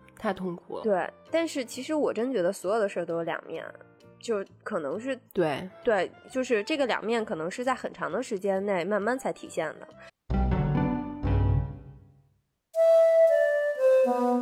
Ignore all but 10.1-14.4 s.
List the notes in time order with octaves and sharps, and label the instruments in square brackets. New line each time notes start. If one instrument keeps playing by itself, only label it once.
[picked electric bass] B1 G3
F#1 D3 F#3
B3 D4
B1 G2 C#3
[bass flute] E5
D5
C5
B3